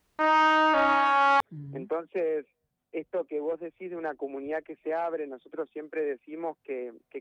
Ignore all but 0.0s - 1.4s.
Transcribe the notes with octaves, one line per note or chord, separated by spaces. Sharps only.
D#4
C#4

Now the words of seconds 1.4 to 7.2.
Entonces, esto que vos decís de una comunidad que se abre, nosotros siempre decimos que, que